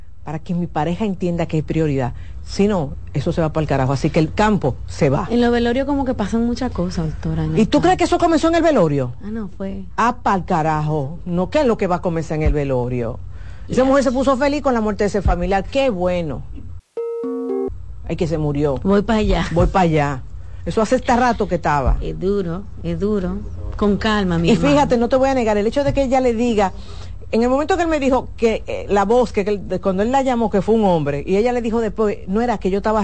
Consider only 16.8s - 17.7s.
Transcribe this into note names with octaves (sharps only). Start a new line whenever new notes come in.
A#4
C4
G4